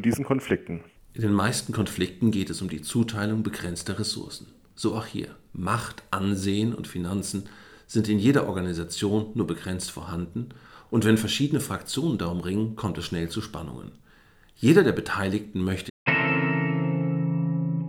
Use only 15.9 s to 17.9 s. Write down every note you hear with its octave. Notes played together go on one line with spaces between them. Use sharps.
C#3 E3 C4 A4 A#4 E5